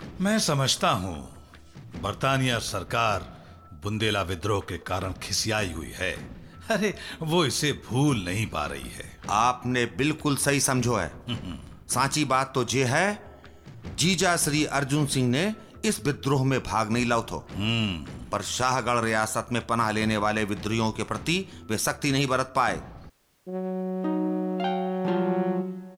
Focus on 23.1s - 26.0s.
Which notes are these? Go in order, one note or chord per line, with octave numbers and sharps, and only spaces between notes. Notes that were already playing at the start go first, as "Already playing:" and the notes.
F#3
D#4
F5 G5
F3 G3 F4